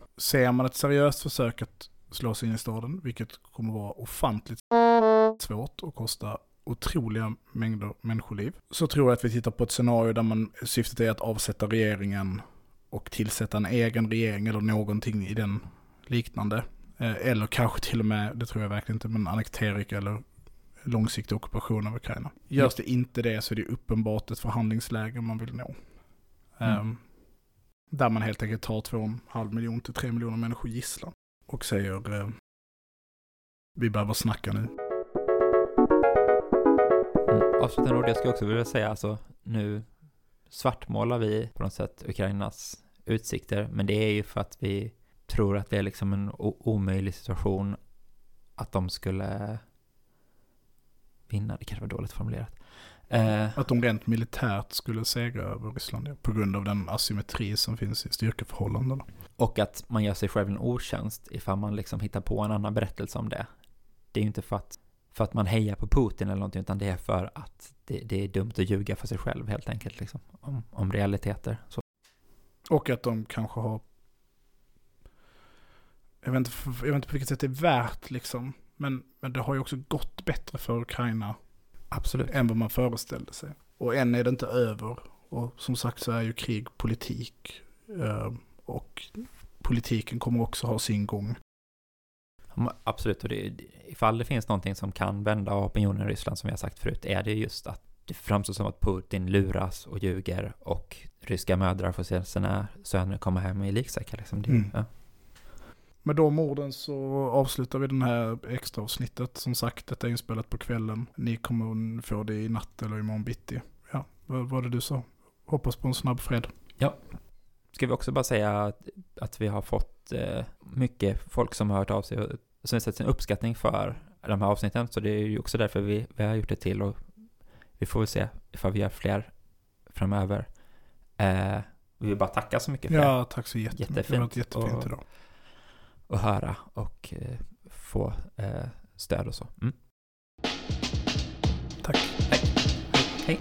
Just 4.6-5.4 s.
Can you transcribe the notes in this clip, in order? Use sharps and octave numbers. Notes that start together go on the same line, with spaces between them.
A#3
A3